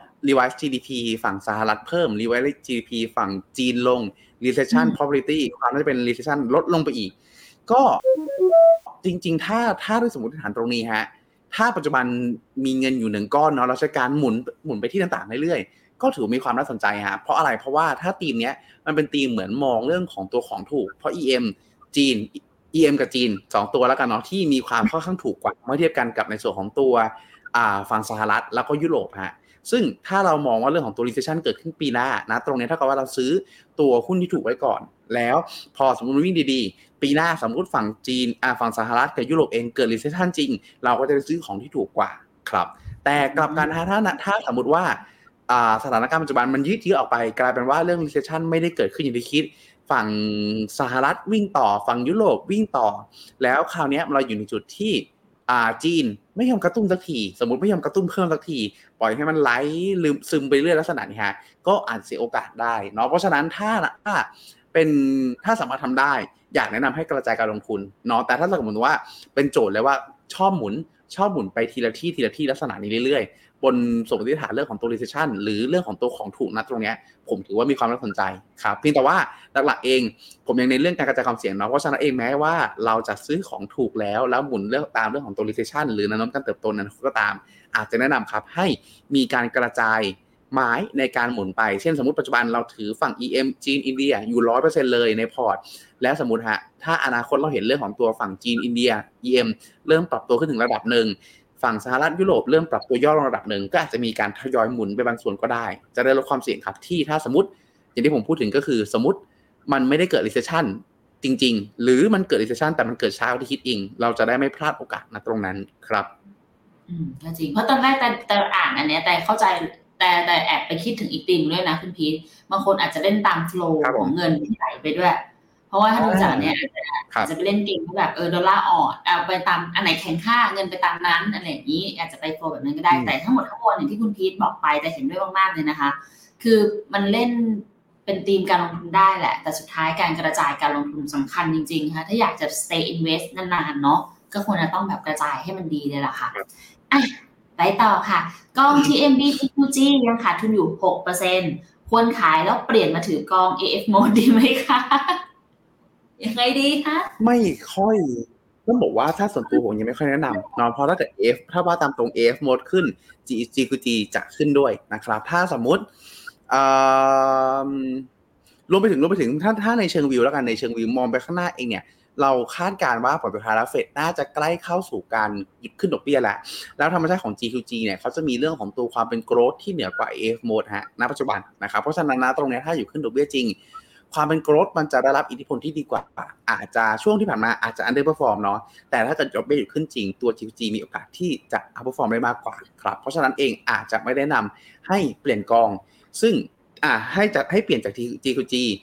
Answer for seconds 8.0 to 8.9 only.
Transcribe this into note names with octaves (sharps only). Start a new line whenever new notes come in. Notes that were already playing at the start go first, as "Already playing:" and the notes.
C5
D#4
C#5
F#4
E5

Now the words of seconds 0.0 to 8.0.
revise GDP ฝั่งสหรัฐเพิ่ม revise GDP ฝั่งจีนลง recession probability ความน่าจะเป็น recession ลดลงไปอีก ก็